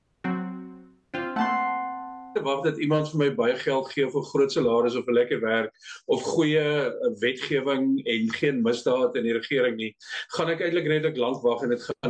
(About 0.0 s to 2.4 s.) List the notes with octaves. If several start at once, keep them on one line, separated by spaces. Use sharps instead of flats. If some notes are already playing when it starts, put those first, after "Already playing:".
F#3 C4 F#4
C4 D4 F4
A3 A#3 F#5 A5 C6